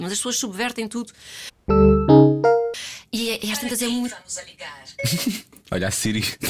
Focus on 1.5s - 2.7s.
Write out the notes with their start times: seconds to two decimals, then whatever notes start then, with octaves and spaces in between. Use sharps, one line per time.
1.68 D2 G3 A4 E6
2.08 C#3 D#4 G#4
2.44 A#4 F5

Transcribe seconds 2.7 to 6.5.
E, é- e às tantas é muito. Vamos a ligar. Olha, a Siri.